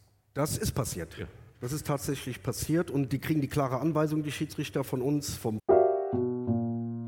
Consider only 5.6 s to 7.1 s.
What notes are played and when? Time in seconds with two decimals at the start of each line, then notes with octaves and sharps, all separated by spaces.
5.69 F#4 G4 A#4 D5 E5 F5
6.13 B2
6.47 A#2